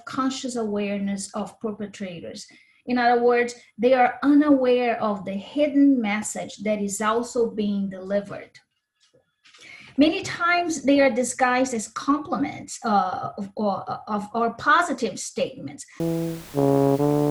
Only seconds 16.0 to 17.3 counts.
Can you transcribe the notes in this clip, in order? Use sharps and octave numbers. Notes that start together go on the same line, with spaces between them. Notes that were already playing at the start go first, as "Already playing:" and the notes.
Already playing: E3
C#3
D3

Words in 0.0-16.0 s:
conscious awareness of perpetrators. In other words, they are unaware of the hidden message that is also being delivered. Many times they are disguised as compliments uh, or, of, or positive statements.